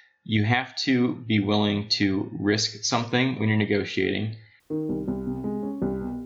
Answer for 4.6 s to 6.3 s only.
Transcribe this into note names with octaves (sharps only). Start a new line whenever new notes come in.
D#3
C2
C2
C3
G#3
C#4
C2
B2